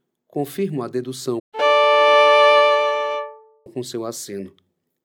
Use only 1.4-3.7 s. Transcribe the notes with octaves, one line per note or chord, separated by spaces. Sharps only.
A4 D5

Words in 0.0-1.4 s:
Confirmo a dedução